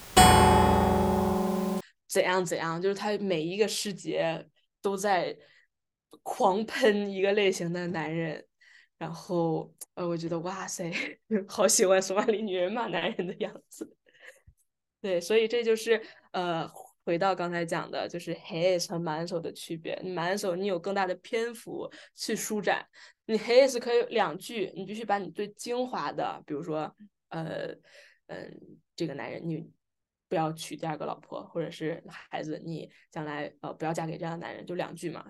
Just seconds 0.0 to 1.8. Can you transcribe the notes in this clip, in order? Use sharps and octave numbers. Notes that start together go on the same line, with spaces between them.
A#1 E2 F#3 G#3 F#4 B4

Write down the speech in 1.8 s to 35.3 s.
怎样怎样，就是他每一个诗节都在狂喷一个类型的男人。然后呃，我觉得哇塞，好喜欢索马里女人骂男人的样子。对，所以这就是呃。回到刚才讲的，就是 his 和满手的区别。满手你有更大的篇幅去舒展，你 his 可以两句，你必须把你最精华的，比如说，呃，嗯，这个男人你不要娶第二个老婆，或者是孩子你将来呃不要嫁给这样的男人，就两句嘛。